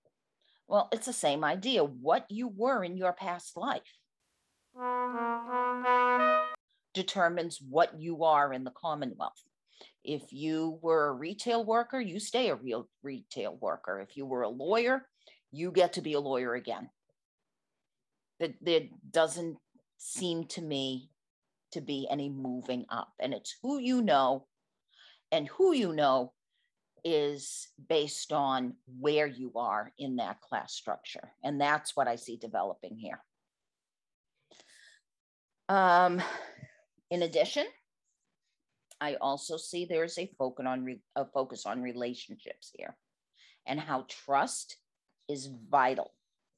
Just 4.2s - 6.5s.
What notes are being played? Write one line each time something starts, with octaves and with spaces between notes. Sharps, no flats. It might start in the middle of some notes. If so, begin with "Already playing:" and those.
B3
A#3
B3
B3
D#5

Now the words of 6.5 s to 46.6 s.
determines what you are in the Commonwealth. If you were a retail worker, you stay a real retail worker. If you were a lawyer, you get to be a lawyer again. There doesn't seem to me to be any moving up. And it's who you know, and who you know is based on where you are in that class structure. And that's what I see developing here. Um, in addition, I also see there's a focus on, a focus on relationships here and how trust is vital.